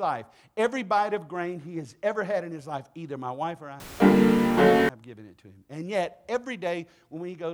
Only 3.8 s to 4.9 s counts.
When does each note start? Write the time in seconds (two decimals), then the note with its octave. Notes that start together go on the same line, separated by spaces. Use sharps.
4.00 F2 D3 G3 A#3
4.57 D#2 C#3 F#3 A3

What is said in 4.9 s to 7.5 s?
have given it to him. And yet, every day when we go